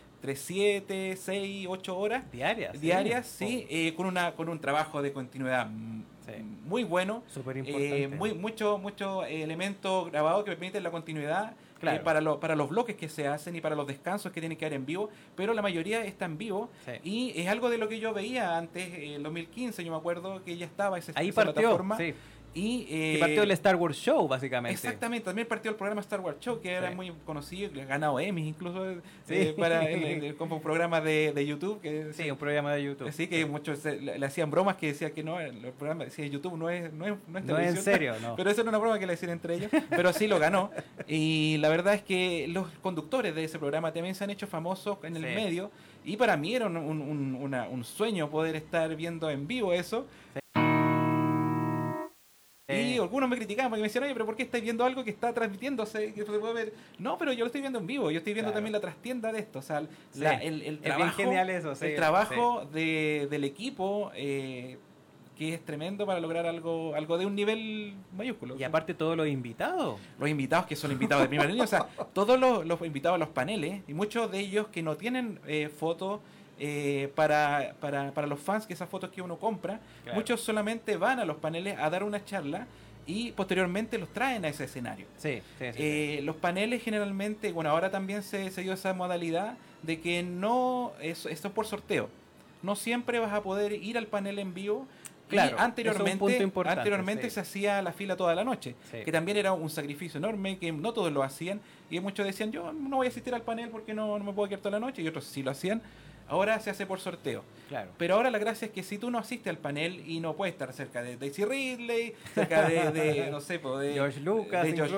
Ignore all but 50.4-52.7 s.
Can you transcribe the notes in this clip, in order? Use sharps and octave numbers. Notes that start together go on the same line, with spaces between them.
A#2 D#3 D#4 E4 F#4